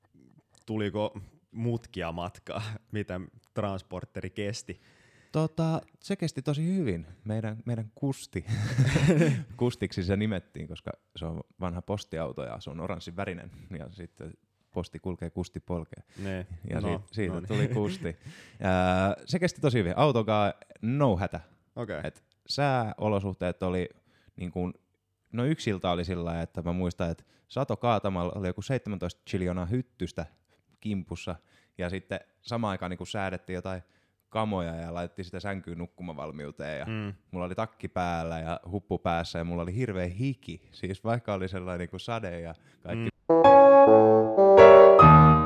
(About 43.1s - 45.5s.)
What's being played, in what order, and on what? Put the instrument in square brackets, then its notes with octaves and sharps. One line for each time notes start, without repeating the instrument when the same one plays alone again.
[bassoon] E3
[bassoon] C#4 [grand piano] G#5
[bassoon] A2
G3
[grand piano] A#4 C#5 E5
D#2 D#6